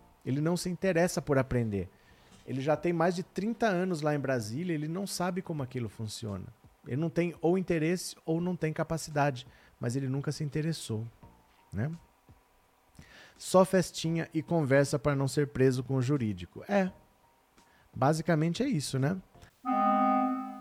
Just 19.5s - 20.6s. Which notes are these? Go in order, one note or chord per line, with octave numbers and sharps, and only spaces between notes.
G#3 B3 C4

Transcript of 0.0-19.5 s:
Ele não se interessa por aprender. Ele já tem mais de 30 anos lá em Brasília, ele não sabe como aquilo funciona. Ele não tem ou interesse ou não tem capacidade, mas ele nunca se interessou, né? Só festinha e conversa para não ser preso com o jurídico. É. Basicamente é isso, né?